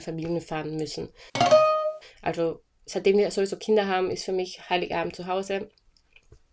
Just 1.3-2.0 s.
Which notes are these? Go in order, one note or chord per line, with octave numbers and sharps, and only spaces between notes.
C#4
F5
C#5
D#5